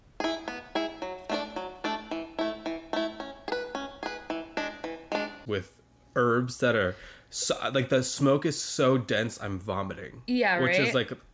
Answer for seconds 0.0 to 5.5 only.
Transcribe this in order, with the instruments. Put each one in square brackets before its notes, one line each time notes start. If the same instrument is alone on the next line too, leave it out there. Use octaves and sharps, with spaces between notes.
[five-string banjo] E4 G#4
B3
E4 G#4
F#3
A3 D4 A4 D5
F#3
A3 D4 A4 D5
E3
A3 E4
E3
A3 E4
C#4
G#4
B4
C#4
G#4 B4
E3
G#3 D4
E3
G#3 D4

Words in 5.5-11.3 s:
with herbs that are so, like the smoke is so dense, I'm vomiting. Yeah, Which is like